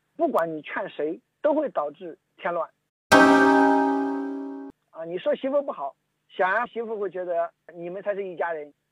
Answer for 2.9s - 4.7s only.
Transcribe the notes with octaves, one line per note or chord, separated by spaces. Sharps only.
C#4 D#4 E4 G4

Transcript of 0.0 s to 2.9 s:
不管你劝谁，都会导致添乱，